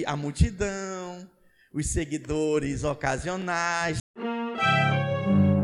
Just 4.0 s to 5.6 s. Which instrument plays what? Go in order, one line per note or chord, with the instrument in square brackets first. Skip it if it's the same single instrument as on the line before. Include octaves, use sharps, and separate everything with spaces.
[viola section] A#3
[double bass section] G#2 C#3 F3 [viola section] E5 G5
[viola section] C#5
[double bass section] F#2 D3 G3